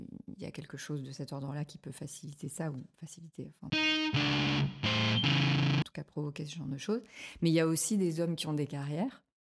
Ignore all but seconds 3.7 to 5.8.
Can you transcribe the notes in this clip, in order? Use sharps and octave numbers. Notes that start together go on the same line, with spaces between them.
D#4
C#2 D4
A2 C5
C#3 E3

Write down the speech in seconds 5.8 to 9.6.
tout cas provoquer ce genre de choses. Mais il y a aussi des hommes qui ont des carrières,